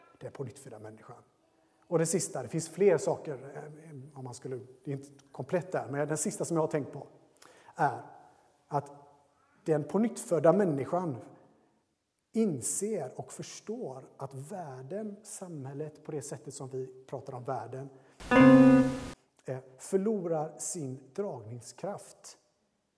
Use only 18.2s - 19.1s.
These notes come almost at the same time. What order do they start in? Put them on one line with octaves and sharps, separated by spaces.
B3 C4 C#3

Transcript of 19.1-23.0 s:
eh, förlorar sin dragningskraft